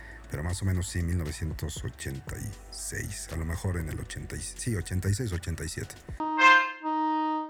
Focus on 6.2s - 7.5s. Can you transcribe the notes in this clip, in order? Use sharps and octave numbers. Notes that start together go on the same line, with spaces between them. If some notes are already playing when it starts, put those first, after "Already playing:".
Already playing: D#4
F4 A4 C5
D#4